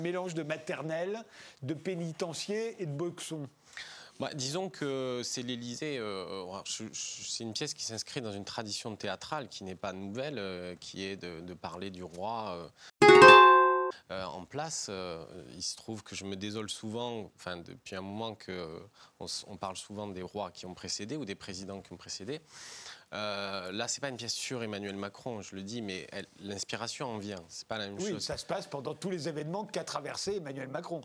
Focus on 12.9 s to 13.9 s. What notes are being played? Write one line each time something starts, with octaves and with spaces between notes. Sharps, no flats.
G#4
F#4
A#5
C5
A5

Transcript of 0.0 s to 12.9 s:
mélange de maternelle, de pénitencier et de boxon. Bah, disons que c'est l'Élysée. euh, c'est une pièce qui s'inscrit dans une tradition théâtrale qui n'est pas nouvelle, euh, qui est de, de parler du roi